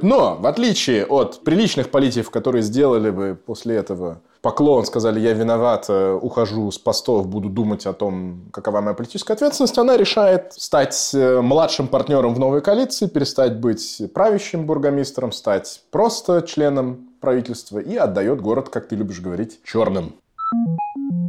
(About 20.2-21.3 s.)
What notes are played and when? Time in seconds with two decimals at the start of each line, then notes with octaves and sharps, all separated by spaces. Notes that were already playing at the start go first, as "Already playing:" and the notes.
20.38 E6
20.52 A#3
20.66 E3
20.78 G#5
20.96 C#4
21.10 F3